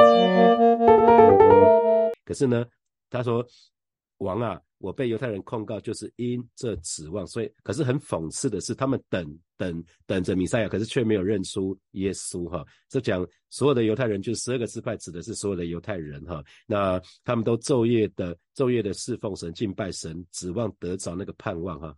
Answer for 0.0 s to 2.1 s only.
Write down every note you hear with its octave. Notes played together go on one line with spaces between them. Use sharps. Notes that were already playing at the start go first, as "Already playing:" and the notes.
Already playing: A#3 D5
F#3
A#3
A#3
A#3
A4
A#3 A4
A#4
G2 A4
G4
G2 A4
A#4
A3
A3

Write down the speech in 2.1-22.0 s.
可是呢，他说，王啊。我被犹太人控告，就是因这指望，所以可是很讽刺的是，他们等等等着弥赛亚，可是却没有认出耶稣哈。这讲所有的犹太人，就是十二个支派，指的是所有的犹太人哈。那他们都昼夜的昼夜的侍奉神、敬拜神，指望得着那个盼望哈。